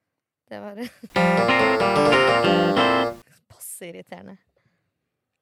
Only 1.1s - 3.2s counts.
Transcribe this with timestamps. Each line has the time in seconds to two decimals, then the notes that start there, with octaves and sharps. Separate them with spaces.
1.16 F3 G3
1.38 A#2
1.48 C4 F4 A#4
1.60 A2
1.80 A#2 G3
1.96 D3
2.06 A#2
2.12 C3 C4 F4 A#4
2.28 A#2
2.44 G2 F3
2.77 A#2 C4 E4 A4 C5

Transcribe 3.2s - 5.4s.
passe irriterende.